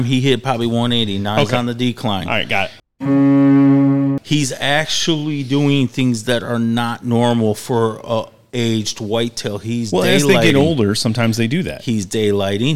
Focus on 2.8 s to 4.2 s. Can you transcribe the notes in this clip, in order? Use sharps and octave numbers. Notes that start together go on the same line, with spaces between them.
C#3